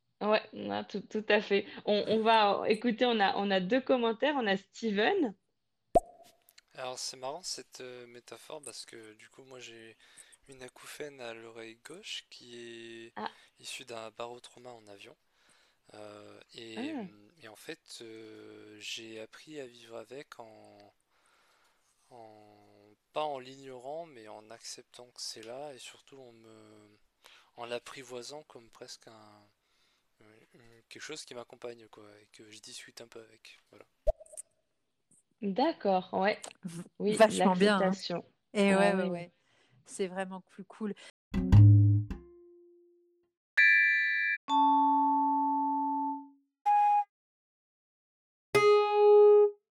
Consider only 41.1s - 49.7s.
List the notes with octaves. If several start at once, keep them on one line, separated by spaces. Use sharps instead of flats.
F#3 C4
G#2 D4
F4
G#6 A6 B6 D7
C#4 A5
G#5
G#4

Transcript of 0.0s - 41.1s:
Ouais, tout, tout à fait. On, on va écouter, on a, on a deux commentaires. On a Steven. Alors c'est marrant cette euh, métaphore parce que du coup moi j'ai une acouphène à l'oreille gauche qui est ah. issue d'un barotrauma en avion. Euh, et, ah. et, en fait, euh, j'ai appris à vivre avec en, en pas en l'ignorant, mais en acceptant que c'est là et surtout en me en l'apprivoisant comme presque un quelque chose qui m'accompagne quoi et que je discute un peu avec. Voilà. D'accord, ouais. Oui, vachement bien. Hein. Et ah ouais, ouais, ouais c'est vraiment plus cool.